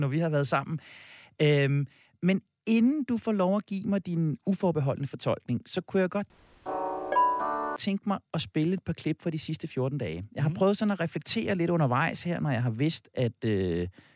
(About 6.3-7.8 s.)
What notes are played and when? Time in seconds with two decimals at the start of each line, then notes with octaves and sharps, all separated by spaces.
6.66 D3 D#3 F#3
7.12 D5 B5
7.39 A3 D4 F#4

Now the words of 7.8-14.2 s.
tænke mig at spille et par klip fra de sidste 14 dage. Jeg har mm. prøvet sådan at reflektere lidt undervejs her, når jeg har vidst, at øh,